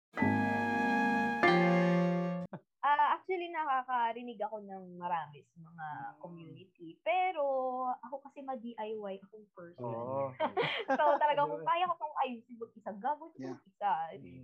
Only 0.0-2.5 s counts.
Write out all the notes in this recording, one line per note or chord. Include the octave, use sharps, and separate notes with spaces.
G#1 A#3 G#5 A5 B6
F3 F4 G4 C#5 D6 A6 C7